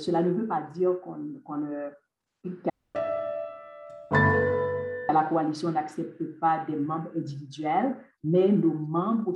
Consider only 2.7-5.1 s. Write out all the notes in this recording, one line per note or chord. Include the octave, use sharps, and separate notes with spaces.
D5 E5
G1 A3 B5 A6
B4